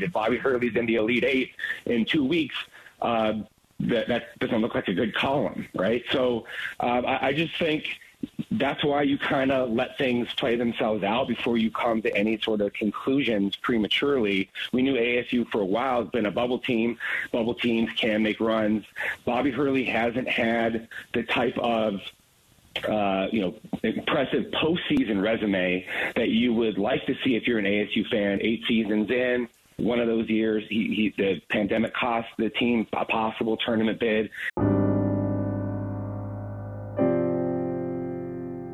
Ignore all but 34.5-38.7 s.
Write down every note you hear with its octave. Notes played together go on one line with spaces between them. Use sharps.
G#1 G#2 G3 D4
C3 F3 C4 G4 D5